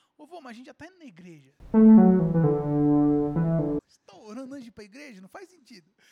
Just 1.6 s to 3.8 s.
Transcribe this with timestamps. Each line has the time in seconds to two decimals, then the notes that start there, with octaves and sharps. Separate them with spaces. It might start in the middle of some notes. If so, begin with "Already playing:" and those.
1.74 A3
1.98 F#3
2.19 E3
2.34 E3
2.44 D3
3.36 E3
3.59 D3